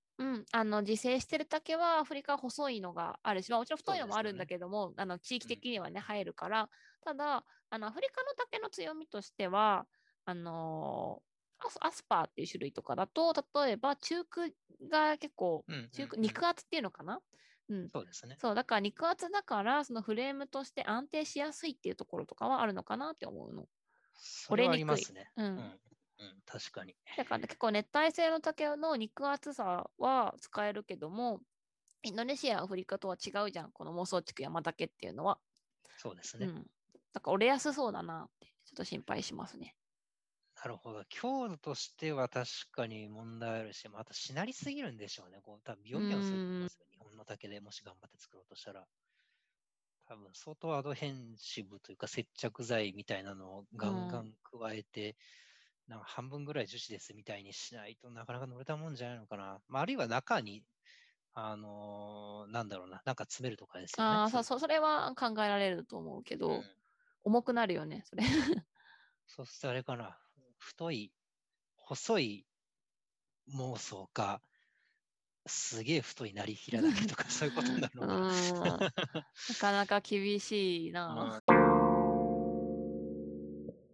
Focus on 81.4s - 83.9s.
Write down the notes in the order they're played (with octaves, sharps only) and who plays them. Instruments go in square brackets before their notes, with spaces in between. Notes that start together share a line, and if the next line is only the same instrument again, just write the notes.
[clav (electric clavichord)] D2 F3 A#3